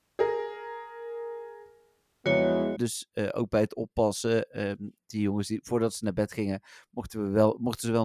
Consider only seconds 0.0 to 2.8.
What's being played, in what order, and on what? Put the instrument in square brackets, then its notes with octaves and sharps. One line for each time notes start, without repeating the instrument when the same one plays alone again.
[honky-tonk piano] G#4 A#4
[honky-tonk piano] F2 F#3 [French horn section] G#3 B3 E4 [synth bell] F#4 C#5